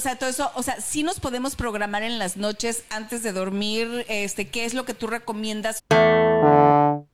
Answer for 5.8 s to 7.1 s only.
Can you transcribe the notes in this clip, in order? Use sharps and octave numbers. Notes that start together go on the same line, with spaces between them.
E2 A3
D3